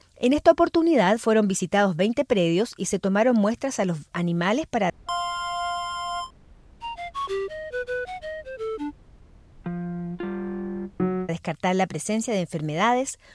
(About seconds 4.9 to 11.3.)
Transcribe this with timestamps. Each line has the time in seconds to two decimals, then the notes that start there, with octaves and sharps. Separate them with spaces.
5.09 F5 C6
6.81 A#5
6.97 F5
7.14 C#6
7.29 G4
7.49 D#5
7.72 B4
7.87 B4
8.06 F#5
8.22 D#5
8.45 C5
8.58 A4
8.79 D4
9.66 F3
10.20 G3 F4
11.00 F#3